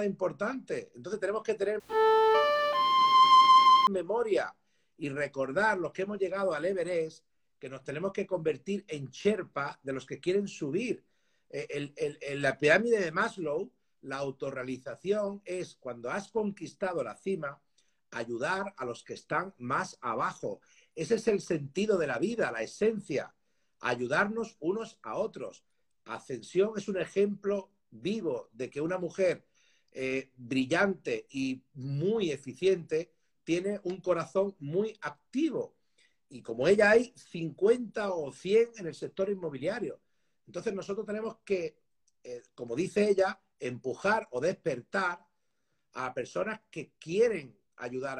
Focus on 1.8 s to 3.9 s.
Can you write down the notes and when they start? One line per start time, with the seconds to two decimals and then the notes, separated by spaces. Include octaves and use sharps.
1.92 A4
2.34 D5
2.76 C6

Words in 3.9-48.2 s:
memoria y recordar los que hemos llegado al Everest que nos tenemos que convertir en Sherpa de los que quieren subir. Eh, la pirámide de Maslow, la autorrealización es cuando has conquistado la cima, ayudar a los que están más abajo. Ese es el sentido de la vida, la esencia ayudarnos unos a otros. Ascensión es un ejemplo vivo de que una mujer eh, brillante y muy eficiente tiene un corazón muy activo. Y como ella hay 50 o 100 en el sector inmobiliario. Entonces nosotros tenemos que, eh, como dice ella, empujar o despertar a personas que quieren ayudar